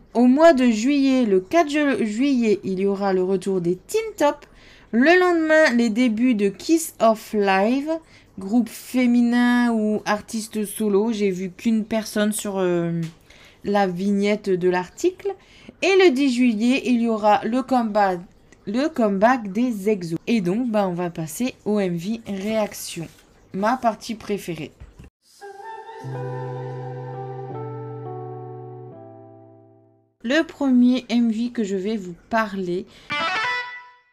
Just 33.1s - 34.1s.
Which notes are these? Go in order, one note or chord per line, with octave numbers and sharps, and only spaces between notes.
D4
E4
F#4
A4
B4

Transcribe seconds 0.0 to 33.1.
au mois de juillet. Le 4 juillet, il y aura le retour des Teen Top. Le lendemain, les débuts de Kiss of Live, groupe féminin ou artiste solo. J'ai vu qu'une personne sur euh, la vignette de l'article. Et le 10 juillet, il y aura le comeback, des EXO. Et donc, bah, on va passer au MV Réaction ma partie préférée. Le premier MV que je vais vous parler,